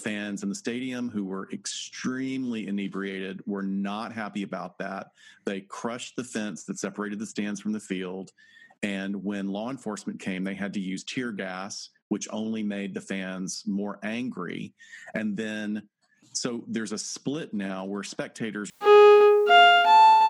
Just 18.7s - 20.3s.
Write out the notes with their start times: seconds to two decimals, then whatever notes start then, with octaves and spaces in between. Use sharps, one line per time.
18.82 G#4
19.48 F5
19.86 A5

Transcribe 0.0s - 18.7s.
fans in the stadium, who were extremely inebriated, were not happy about that. They crushed the fence that separated the stands from the field. And when law enforcement came, they had to use tear gas, which only made the fans more angry. And then so there's a split now where spectators